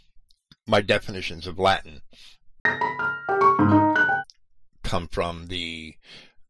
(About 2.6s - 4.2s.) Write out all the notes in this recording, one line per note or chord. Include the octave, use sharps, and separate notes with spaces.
A#6
B5
F6
G4
C#6
G#2
D#4
F#6
G5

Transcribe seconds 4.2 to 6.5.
come from the